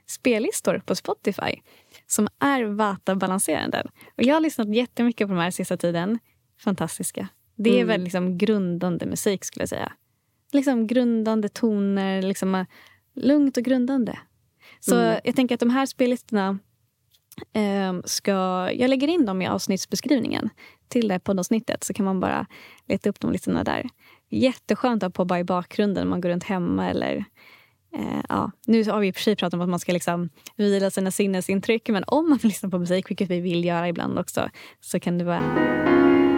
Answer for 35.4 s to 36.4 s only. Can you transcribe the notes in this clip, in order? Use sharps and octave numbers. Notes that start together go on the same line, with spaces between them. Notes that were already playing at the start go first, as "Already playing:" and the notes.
Already playing: F2 D#3 G#3 B3
B3 D#4
C#4 F4